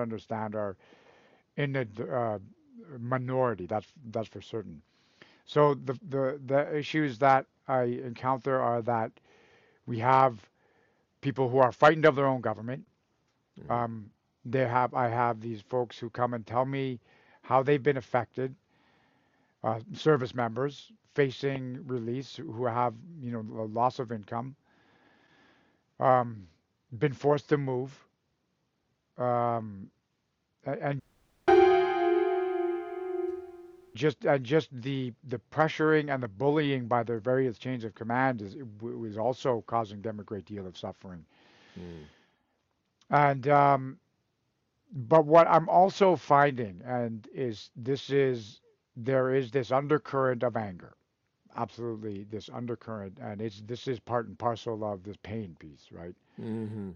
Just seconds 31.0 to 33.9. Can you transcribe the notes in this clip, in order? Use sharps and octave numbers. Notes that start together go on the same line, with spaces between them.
F4 F#4 G#4 G5